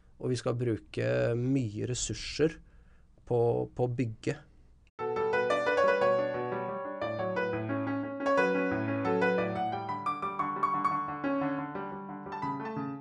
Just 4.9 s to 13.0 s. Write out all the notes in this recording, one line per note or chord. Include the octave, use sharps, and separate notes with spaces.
B2 A4
G3 A4
B2 B4
D4 D5
D4 B4
C#5
G3 B4
B2 C#5
D4
B2
G3
G3
D4
A2 D5
F#3 C#5
A2 B4
A2
C#4
C#4
C#4
C#4
C#5
F#3 B4
C#4
A2
C#4
F#3 A4
F#3 B4
A2 D5
A2 F#5
G3 G5
D3 B5
D3 D6
G3 D6
D3 C#6
G3
C#6
D3
C#6
D3
D3
C#4
D3
D3
G3
G3
D3
G3
A5
C#3 B5
A3
A5
C#3